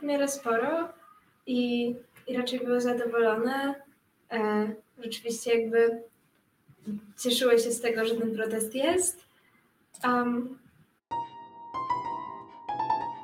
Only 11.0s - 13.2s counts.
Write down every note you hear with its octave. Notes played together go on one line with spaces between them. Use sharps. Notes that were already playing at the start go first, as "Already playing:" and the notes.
A#5
C6
B5
A#5
G#5
A5
A5
A#5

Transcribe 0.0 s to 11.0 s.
miarę sporo i, i raczej były zadowolone. E, rzeczywiście jakby cieszyły się z tego, że ten protest jest. Um,